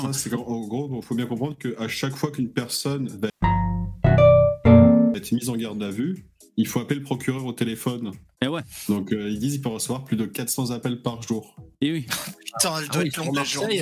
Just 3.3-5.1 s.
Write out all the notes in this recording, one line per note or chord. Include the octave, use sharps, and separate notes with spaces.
G1 F3 A#5
F#1 F#2 B2 D#3 F#4 E5
D5
F#2 B2 A#3 A4 D5
E3 B3 C4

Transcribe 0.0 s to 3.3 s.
Ça, c'est qu'en- en gros, il faut bien comprendre qu'à chaque fois qu'une personne va